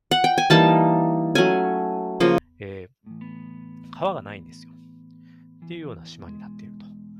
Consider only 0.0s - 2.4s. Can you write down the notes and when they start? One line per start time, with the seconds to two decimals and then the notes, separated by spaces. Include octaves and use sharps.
0.11 F#5
0.24 G5
0.38 G#5
0.50 E3 G3 A#3 D#4 A5
1.35 F#3 A3 C#4 G#5
2.20 C#3 F3 A#3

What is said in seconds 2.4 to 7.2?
えー川がないんですよ。っていうような島になっていると。